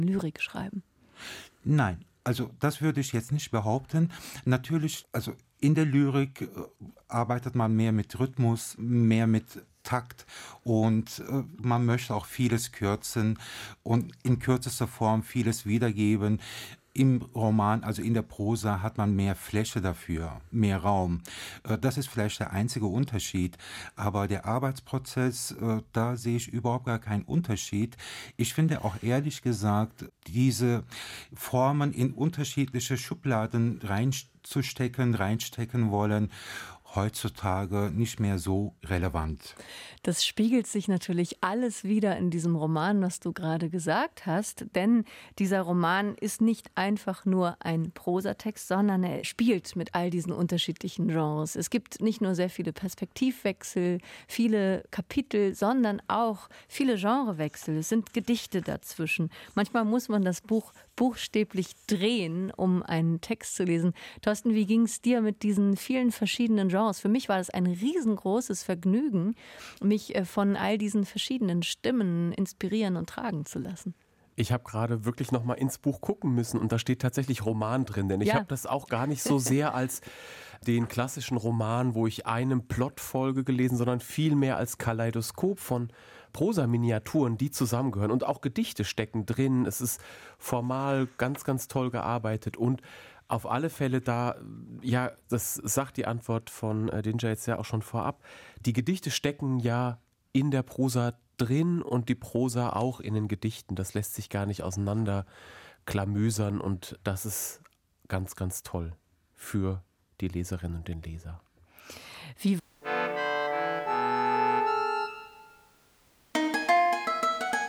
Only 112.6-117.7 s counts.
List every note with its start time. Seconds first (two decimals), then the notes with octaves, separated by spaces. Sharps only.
112.84 D3 F3 B3 A4
113.16 C5 B5
113.51 E3 E4
113.86 B2 G#4 A5 E6
114.34 A4
114.66 E6 F6
116.35 D#4
116.54 G#5
116.69 F4
116.93 G#5
117.07 E5
117.23 E5
117.41 F#5
117.53 G#5